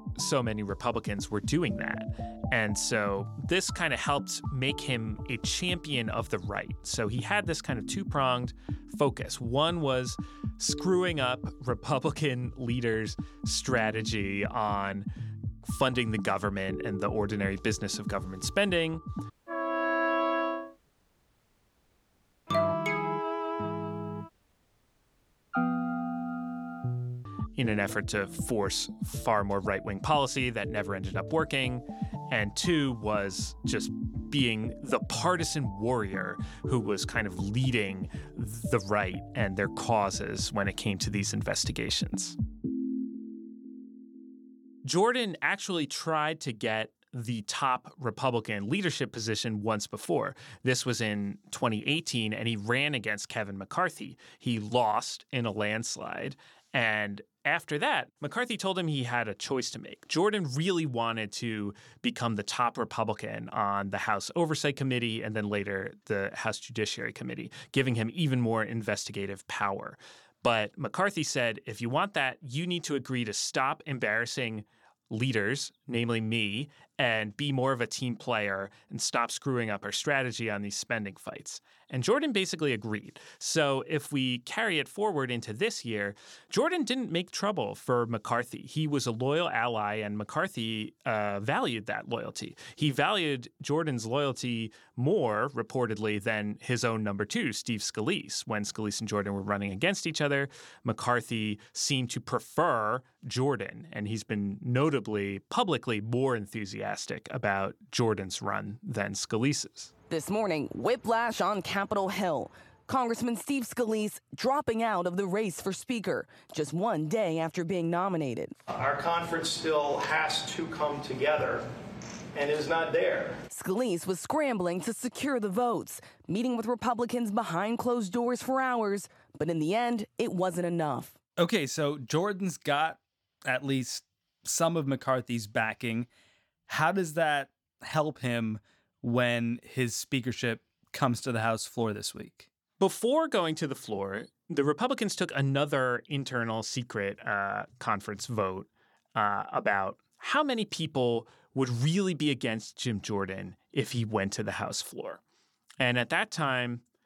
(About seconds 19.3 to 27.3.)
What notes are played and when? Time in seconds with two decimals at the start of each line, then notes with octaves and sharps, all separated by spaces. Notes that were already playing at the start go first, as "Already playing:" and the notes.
19.48 C4 E4 C#5
22.50 G2 D#3 F3 G3 E4 E5 D6
22.86 G#4 C#7
23.60 G#2 E3
25.53 F3 B3 F5 G5 D#6 F6
26.84 B2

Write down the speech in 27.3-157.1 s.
in an effort to force far more right wing policy that never ended up working. And two was just being the partisan warrior who was kind of leading the right and their causes when it came to these investigations. Jordan actually tried to get the top Republican leadership position once before. This was in 2018, and he ran against Kevin McCarthy. He lost in a landslide. And after that, McCarthy told him he had a choice to make. Jordan really wanted to become the top Republican on the House Oversight Committee and then later the House Judiciary Committee, giving him even more investigative power. But McCarthy said, if you want that, you need to agree to stop embarrassing leaders, namely me, and be more of a team player and stop screwing up our strategy on these spending fights. And Jordan basically agreed. So if we carry it forward into this year, Jordan didn't make trouble for McCarthy. He was a loyal ally, and McCarthy uh, valued that loyalty. He valued Jordan's loyalty more, reportedly, than his own number two, Steve Scalise. When Scalise and Jordan were running against each other, McCarthy seemed to prefer Jordan, and he's been notably publicly more enthusiastic about Jordan's run than Scalise's. This morning, whiplash on Capitol Hill. Congressman Steve Scalise dropping out of the race for Speaker just one day after being nominated. Our conference still has to come together and is not there. Scalise was scrambling to secure the votes, meeting with Republicans behind closed doors for hours, but in the end, it wasn't enough. Okay, so Jordan's got at least some of McCarthy's backing. How does that help him when his speakership comes to the House floor this week? Before going to the floor, the Republicans took another internal secret uh, conference vote uh, about how many people would really be against Jim Jordan if he went to the House floor. And at that time,